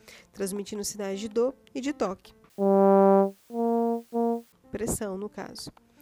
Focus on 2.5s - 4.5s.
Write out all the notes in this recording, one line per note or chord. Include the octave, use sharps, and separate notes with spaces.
G3
A#3
A#3